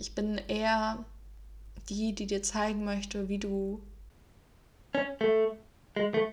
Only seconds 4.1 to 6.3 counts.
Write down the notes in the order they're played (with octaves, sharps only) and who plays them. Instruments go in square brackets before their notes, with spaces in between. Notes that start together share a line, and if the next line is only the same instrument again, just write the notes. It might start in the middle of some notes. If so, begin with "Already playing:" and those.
[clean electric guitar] C#4
A3
G#3
A3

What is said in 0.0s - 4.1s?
Ich bin eher die, die dir zeigen möchte, wie du